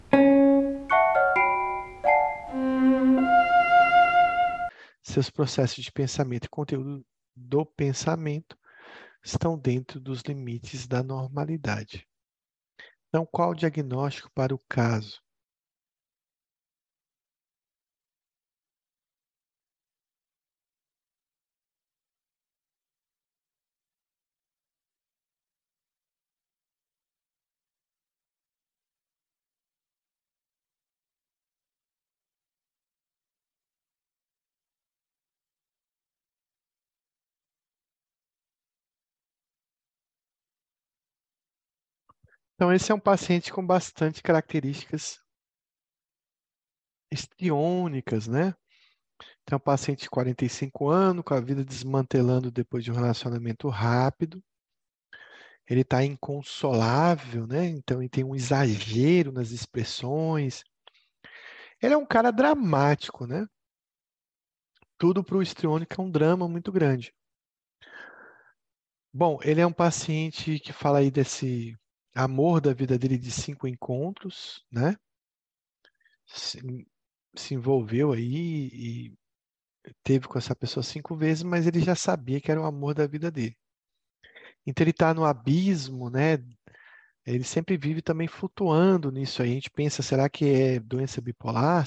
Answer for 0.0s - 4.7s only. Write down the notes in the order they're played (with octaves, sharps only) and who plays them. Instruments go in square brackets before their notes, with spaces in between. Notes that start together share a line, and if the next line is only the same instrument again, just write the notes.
[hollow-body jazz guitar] C#4
[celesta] E5 F#5 A5 C#6 F#6 C#7
C#5 D#5 F#5 F6
F#4 G5 B5 C7 D7
D5 F5 F#5 G#5 A5 C7
[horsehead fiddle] C4
F5